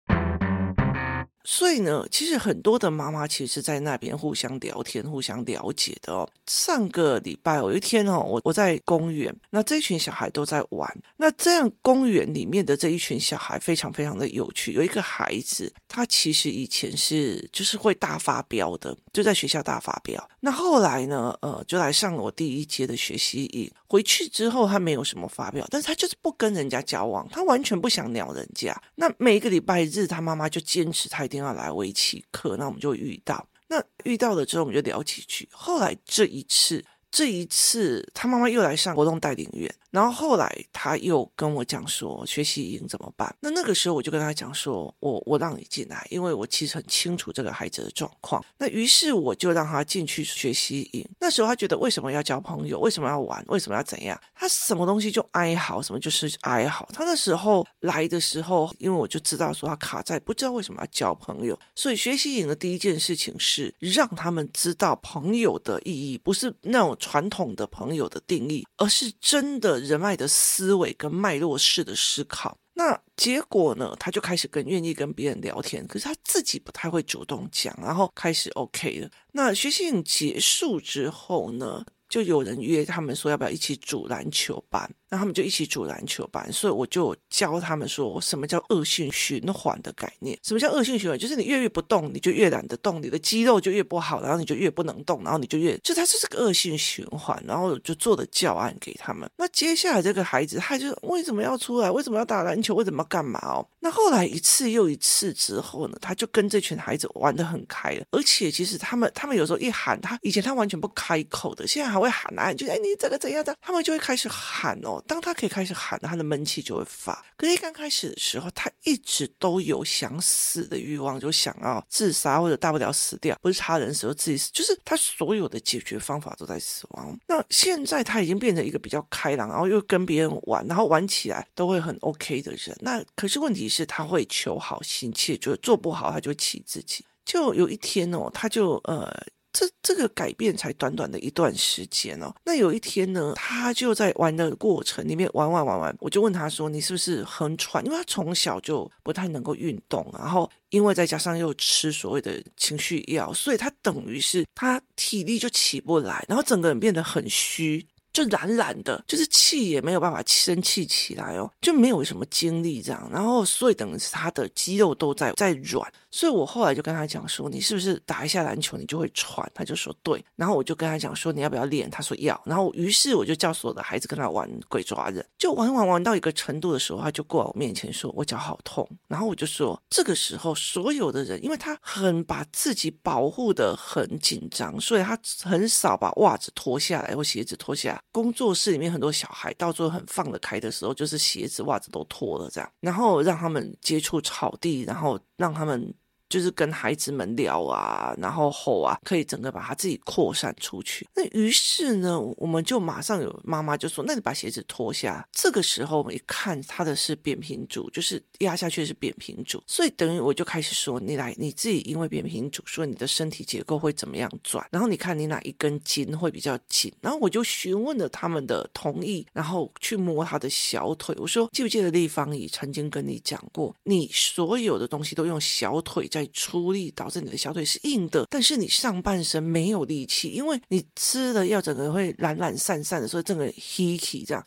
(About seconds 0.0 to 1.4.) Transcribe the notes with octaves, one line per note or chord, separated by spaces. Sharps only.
E2 E3 F3 G3
F#2 G3
G1 C3 G3 G#3
E2 C3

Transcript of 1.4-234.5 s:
所以呢，其实很多的妈妈其实在那边互相聊天、互相了解的哦。上个礼拜有一天哦，我我在公园，那这群小孩都在玩。那这样公园里面的这一群小孩非常非常的有趣。有一个孩子，他其实以前是就是会大发飙的，就在学校大发飙。那后来呢，呃，就来上了我第一阶的学习营，回去之。之后他没有什么发表，但是他就是不跟人家交往，他完全不想鸟人家。那每一个礼拜日，他妈妈就坚持他一定要来围棋课，那我们就遇到。那遇到了之后，我们就聊几句。后来这一次，这一次他妈妈又来上活动带领员，然后后来他又跟我讲说，学习营怎么办？那那个时候我就跟他讲说，我我让你进来，因为我其实很清楚这个孩子的状况。那于是我就让他进去学习营。那时候他觉得为什么要交朋友？为什么要玩？为什么要怎样？他什么东西就哀嚎，什么就是哀嚎。他那时候来的时候，因为我就知道说他卡在不知道为什么要交朋友，所以学习营的第一件事情是让他们知道朋友的意义，不是那种传统的朋友的定义，而是真的人脉的思维跟脉络式的思考。那结果呢？他就开始跟愿意跟别人聊天，可是他自己不太会主动讲，然后开始 OK 了。那学习营结束之后呢，就有人约他们说要不要一起组篮球班。那他们就一起组篮球班，所以我就教他们说什么叫恶性循环的概念。什么叫恶性循环？就是你越越不动，你就越懒得动，你的肌肉就越不好，然后你就越不能动，然后你就越就它是个恶性循环。然后就做的教案给他们。那接下来这个孩子他就为什么要出来？为什么要打篮球？为什么要干嘛哦？那后来一次又一次之后呢，他就跟这群孩子玩得很开了。而且其实他们他们有时候一喊他，以前他完全不开口的，现在还会喊来，就哎你这个怎样的？他们就会开始喊哦。当他可以开始喊，他的闷气就会发。可是刚开始的时候，他一直都有想死的欲望，就想要自杀或者大不了死掉，不是他人死，就自己死，就是他所有的解决方法都在死亡。那现在他已经变成一个比较开朗，然后又跟别人玩，然后玩起来都会很 OK 的人。那可是问题是，他会求好心切，就是做不好他就气自己。就有一天哦，他就呃。这这个改变才短短的一段时间哦。那有一天呢，他就在玩的过程里面玩玩玩玩，我就问他说：“你是不是很喘？”因为他从小就不太能够运动，然后因为再加上又吃所谓的情绪药，所以他等于是他体力就起不来，然后整个人变得很虚。就懒懒的，就是气也没有办法生气起来哦，就没有什么精力这样。然后，所以等于是他的肌肉都在在软。所以我后来就跟他讲说：“你是不是打一下篮球，你就会喘？”他就说：“对。”然后我就跟他讲说：“你要不要练？”他说：“要。”然后于是我就叫所有的孩子跟他玩鬼抓人，就玩玩玩到一个程度的时候，他就过来我面前说：“我脚好痛。”然后我就说：“这个时候，所有的人，因为他很把自己保护得很紧张，所以他很少把袜子脱下来或鞋子脱下来。”工作室里面很多小孩，到最后很放得开的时候，就是鞋子、袜子都脱了这样，然后让他们接触草地，然后让他们。就是跟孩子们聊啊，然后吼啊，可以整个把他自己扩散出去。那于是呢，我们就马上有妈妈就说：“那你把鞋子脱下。”这个时候我们一看，他的是扁平足，就是压下去是扁平足，所以等于我就开始说：“你来，你自己因为扁平足，所以你的身体结构会怎么样转？然后你看你哪一根筋会比较紧？然后我就询问了他们的同意，然后去摸他的小腿。我说：记不记得立方已曾经跟你讲过，你所有的东西都用小腿。在出力导致你的小腿是硬的，但是你上半身没有力气，因为你吃的药整个会懒懒散散的，所以整个 hiki 这样。